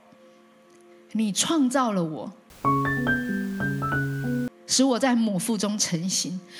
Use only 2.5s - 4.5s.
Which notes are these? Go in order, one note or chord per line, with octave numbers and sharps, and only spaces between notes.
C#3 C#6
A6
B3
G6
G3
C#3 G6
E6
C#3 F#6
B3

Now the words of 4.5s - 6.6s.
使我在母腹中成型。